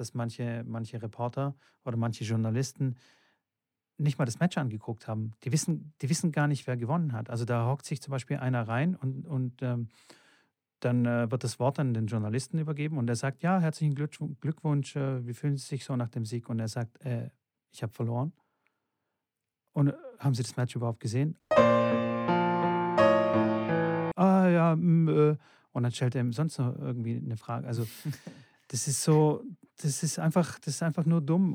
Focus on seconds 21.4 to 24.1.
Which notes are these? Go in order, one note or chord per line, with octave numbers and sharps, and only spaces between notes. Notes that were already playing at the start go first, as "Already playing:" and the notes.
D#5
A#2 C5 D5
A#2
F3
F3
A2 C#5 D#5
A2
E3